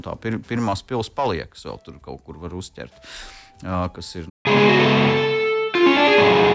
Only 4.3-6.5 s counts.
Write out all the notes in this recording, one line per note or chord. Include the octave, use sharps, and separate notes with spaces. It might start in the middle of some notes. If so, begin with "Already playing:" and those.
C#3 G#3 B3 G#4
G#4
F#4
A4
F4
C#4
D4
G#4
A2 F#3 A3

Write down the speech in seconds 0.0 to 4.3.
tā pir, pirmā pilsēta paliek, vēl tur kaut kur var uzķert. Ja, kas ir